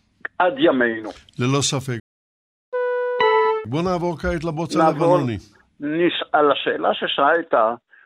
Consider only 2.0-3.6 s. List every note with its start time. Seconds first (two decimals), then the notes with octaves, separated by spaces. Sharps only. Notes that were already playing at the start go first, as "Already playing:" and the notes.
2.74 B4
3.20 A4 B5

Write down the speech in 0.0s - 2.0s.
עד ימינו. ללא ספק.